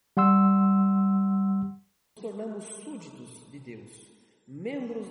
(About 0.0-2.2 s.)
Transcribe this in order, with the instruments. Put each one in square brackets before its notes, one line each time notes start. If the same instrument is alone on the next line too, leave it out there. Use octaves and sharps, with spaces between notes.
[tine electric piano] G3 F#5 C6 E6